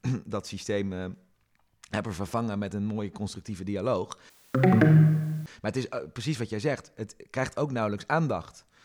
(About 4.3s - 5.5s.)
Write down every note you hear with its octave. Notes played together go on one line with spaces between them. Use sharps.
C3
F#3
A2
D#3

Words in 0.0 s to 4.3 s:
dat systeem... eh, hebben vervangen met een mooie constructieve dialoog.